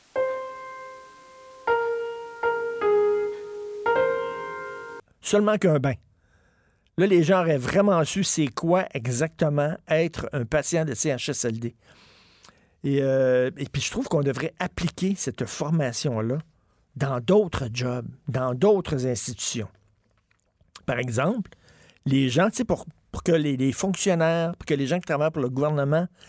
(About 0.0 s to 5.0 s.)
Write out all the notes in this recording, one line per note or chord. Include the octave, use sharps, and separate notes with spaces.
C5
A#4
A#4
G#4
A#4
C5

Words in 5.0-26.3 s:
seulement qu'un bain. Là, les gens auraient vraiment su c'est quoi exactement être un patient de CHSLD. Et, euh, et puis, je trouve qu'on devrait appliquer cette formation-là dans d'autres jobs, dans d'autres institutions. Par exemple, les gens, tu sais, pour, que les, fonctionnaires, pour que les gens qui travaillent pour le gouvernement